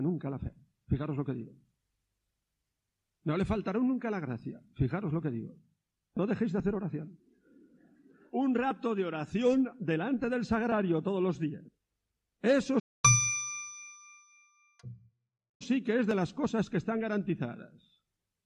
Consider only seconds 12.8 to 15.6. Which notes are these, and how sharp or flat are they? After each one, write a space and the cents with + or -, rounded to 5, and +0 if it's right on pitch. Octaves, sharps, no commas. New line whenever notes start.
D6 +20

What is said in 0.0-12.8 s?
nunca la fe. Fijaros lo que digo. No le faltará nunca la gracia. Fijaros lo que digo. No dejéis de hacer oración. Un rato de oración delante del sagrario todos los días. Eso